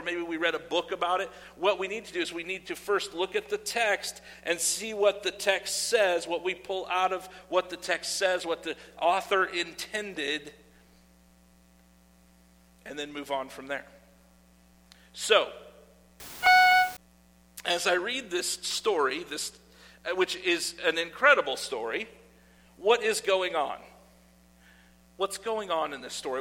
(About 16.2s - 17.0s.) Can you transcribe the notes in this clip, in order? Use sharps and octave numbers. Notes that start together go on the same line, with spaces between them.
F#5